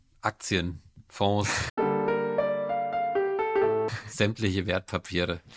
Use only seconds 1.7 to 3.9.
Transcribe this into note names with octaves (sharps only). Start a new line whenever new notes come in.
D3 G3 A#3 A4
A#4
D5
F5
F5
G4
A4
G4
A2 A3 A4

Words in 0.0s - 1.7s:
Aktien, Fonds,